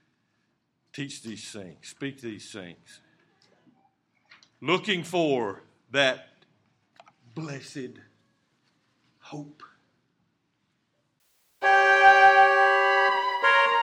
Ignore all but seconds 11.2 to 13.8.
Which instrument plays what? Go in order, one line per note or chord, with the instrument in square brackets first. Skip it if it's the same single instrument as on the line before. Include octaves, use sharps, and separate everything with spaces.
[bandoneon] G4 C#5 [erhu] G5
[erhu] B5
[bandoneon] A#4 C#5 C6 [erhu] A#5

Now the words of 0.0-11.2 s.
Teach these things, speak these things. Looking for that blessed hope.